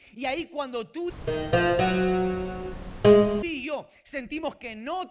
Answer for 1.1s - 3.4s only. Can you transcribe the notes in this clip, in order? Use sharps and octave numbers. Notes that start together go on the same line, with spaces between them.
D#3
F3
F#3
G#3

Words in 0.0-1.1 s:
Y ahí cuando tú